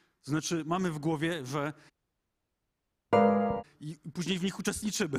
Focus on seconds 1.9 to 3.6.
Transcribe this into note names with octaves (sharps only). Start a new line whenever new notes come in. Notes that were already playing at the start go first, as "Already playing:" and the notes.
G#3 A#4 B4 D5 F5